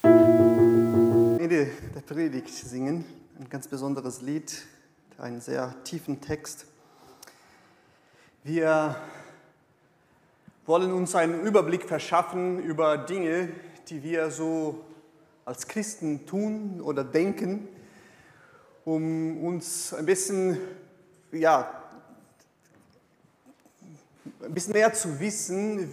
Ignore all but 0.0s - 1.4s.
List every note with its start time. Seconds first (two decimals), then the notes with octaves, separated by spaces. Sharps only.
0.04 A#2 E4
0.22 A#2
0.39 A#2
0.58 A#2
0.75 A#2
0.94 A#2
1.11 A#2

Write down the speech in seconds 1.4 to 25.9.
Ende der Predigt singen, ein ganz besonderes Lied, einen sehr tiefen Text. Wir wollen uns einen Überblick verschaffen über Dinge, die wir so als Christen tun oder denken, um uns ein bisschen ja, ein bisschen mehr zu wissen,